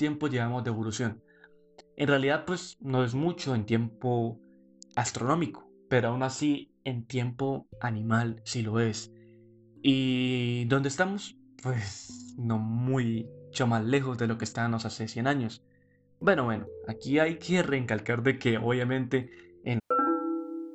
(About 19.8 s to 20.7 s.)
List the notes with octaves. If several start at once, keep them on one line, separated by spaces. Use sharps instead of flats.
B4
D4
E4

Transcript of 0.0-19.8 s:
tiempos llevamos de evolución. En realidad pues no es mucho en tiempo astronómico, pero aún así en tiempo animal sí lo es. ¿Y dónde estamos? Pues no muy más lejos de lo que estábamos hace 100 años. Bueno, bueno, aquí hay que recalcar de que obviamente en